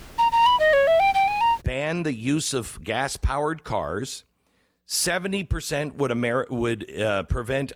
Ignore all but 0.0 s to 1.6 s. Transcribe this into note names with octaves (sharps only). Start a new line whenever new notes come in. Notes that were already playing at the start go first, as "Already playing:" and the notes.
A#5
A#5
B5
D#5
C#5
E5
G5
G5
G#5
A#5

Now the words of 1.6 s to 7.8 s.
ban the use of gas powered cars. 70% would, Amer- would uh, prevent